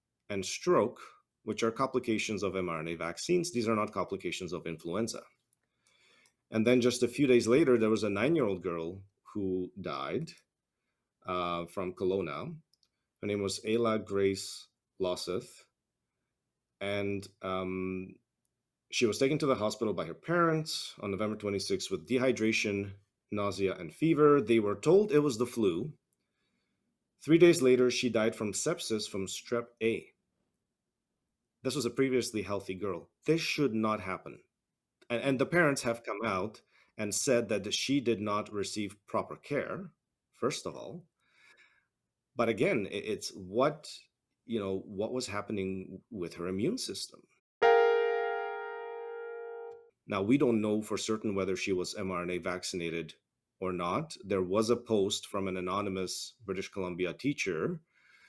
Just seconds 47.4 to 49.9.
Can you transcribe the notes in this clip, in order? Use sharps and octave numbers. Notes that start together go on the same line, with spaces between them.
G#4 A#4 F5 G5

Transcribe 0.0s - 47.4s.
and stroke, which are complications of mRNA vaccines. These are not complications of influenza. And then just a few days later, there was a nine year old girl who died uh, from Kelowna. Her name was Ayla Grace Losseth. And um, she was taken to the hospital by her parents on November 26th with dehydration, nausea, and fever. They were told it was the flu. Three days later, she died from sepsis from strep A. This was a previously healthy girl. This should not happen. And, and the parents have come out and said that she did not receive proper care, first of all. But again, it's what you know what was happening with her immune system.